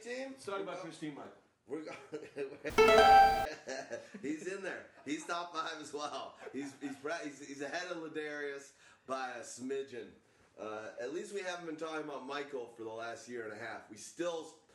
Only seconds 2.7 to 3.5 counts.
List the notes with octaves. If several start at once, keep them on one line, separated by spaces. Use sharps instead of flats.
A4
E5
G5